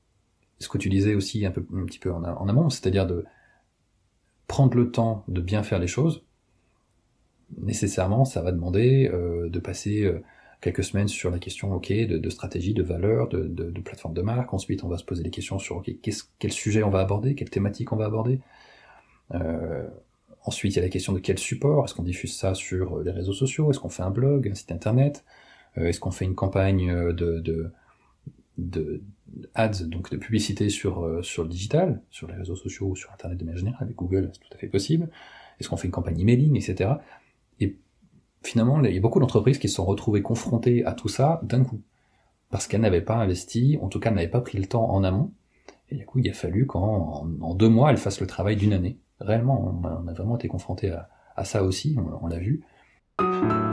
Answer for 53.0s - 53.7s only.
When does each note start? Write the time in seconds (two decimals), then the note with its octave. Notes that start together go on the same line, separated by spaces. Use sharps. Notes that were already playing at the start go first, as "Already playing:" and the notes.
53.19 F#3 D#6
53.42 A2
53.50 E6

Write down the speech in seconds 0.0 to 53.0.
ce que tu disais aussi un, peu, petit peu en, amont, c'est-à-dire de, prendre le temps de bien faire les choses, nécessairement, ça va demander euh, de passer euh, quelques semaines sur la question ok de, stratégie, de valeur, de, plateforme de marque. Ensuite, on va se poser des questions sur ok quel sujet on va aborder, quelle thématique on va aborder. Euh, ensuite, il y a la question de quel support? Est-ce qu'on diffuse ça sur les réseaux sociaux? Est-ce qu'on fait un blog, un site internet? Est-ce qu'on fait une campagne de, de, de ads, donc de publicité sur, euh, sur le digital, sur les réseaux sociaux ou sur Internet de manière générale, avec Google, c'est tout à fait possible. Est-ce qu'on fait une campagne emailing, etc. Et finalement, il y a beaucoup d'entreprises qui se sont retrouvées confrontées à tout ça d'un coup. Parce qu'elles n'avaient pas investi, en tout cas n'avaient pas pris le temps en amont. Et du coup, il a fallu qu'en en, deux mois, elles fassent le travail d'une année. Réellement, on a, vraiment été confronté à, ça aussi, on, l'a vu.